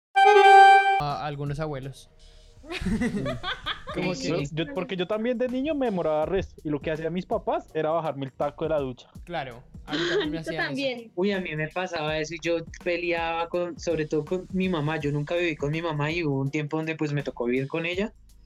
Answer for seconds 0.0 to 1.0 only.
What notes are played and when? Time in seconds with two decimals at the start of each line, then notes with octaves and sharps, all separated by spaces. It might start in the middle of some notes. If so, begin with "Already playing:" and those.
0.16 G5
0.25 G#4
0.34 G4
0.43 G5